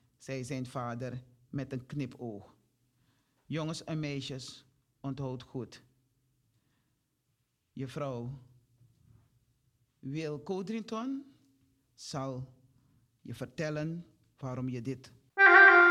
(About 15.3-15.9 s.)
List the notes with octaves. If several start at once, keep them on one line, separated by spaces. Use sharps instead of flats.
G4
F4
G4
F4